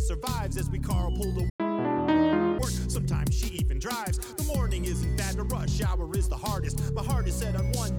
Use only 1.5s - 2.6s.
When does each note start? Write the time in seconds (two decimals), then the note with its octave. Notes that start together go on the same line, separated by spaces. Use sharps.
1.60 G#3 E4
1.78 B2
1.85 D4
1.96 E2
2.08 D#4
2.14 E2
2.33 G#3 F4